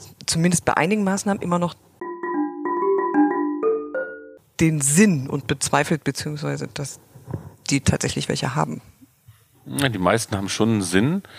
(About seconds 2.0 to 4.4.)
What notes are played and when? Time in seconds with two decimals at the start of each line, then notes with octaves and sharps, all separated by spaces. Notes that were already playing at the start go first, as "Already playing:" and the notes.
2.01 F4
2.23 F4
2.34 D4
2.65 F4
2.77 F4
2.82 G4
2.98 F4
3.14 D4
3.31 F4
3.63 A4
3.95 C5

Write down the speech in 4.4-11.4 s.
den Sinn und bezweifelt beziehungsweise, dass die tatsächlich welche haben. Ja, die meisten haben schon einen Sinn.